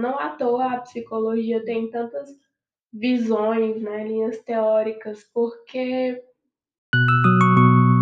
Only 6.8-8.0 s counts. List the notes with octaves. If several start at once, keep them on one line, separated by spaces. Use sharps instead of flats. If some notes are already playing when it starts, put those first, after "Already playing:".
B2 F#6
E6
F#3 D#6
C#6
B2 C#6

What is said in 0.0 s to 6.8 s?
Não à toa a psicologia tem tantas visões, né, linhas teóricas, porque